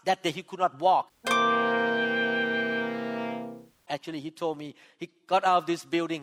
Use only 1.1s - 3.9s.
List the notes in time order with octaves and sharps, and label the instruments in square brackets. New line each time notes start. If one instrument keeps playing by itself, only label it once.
[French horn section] C3 E3 A#3 [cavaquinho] C5 D6 [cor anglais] G5